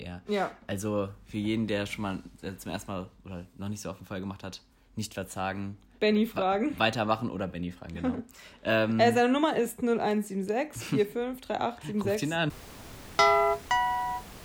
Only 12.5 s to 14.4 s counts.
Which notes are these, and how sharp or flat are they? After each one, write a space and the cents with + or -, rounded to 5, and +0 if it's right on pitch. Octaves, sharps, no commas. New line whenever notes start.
G#4 -25 E5 +35 B5 +0
F#5 +0 B5 -25